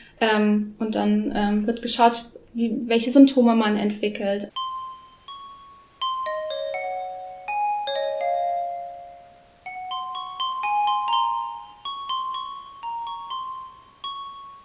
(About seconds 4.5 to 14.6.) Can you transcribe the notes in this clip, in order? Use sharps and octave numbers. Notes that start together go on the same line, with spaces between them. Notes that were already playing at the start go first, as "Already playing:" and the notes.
C6
C#6
C6
D#5
C#5
F#5
G#5
C#5
D#5
F5
F#5
C6
C#6
C6
G#5
C6
A#5
C6
C#6
C6
C#6
A#5
C#6
C6
C#6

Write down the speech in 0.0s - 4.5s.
Ähm, und dann ähm, wird geschaut, wie, welche Symptome man entwickelt.